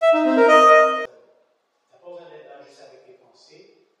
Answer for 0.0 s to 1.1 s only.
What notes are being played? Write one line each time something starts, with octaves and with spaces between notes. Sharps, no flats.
E5
D#4
C4
A#4
D#5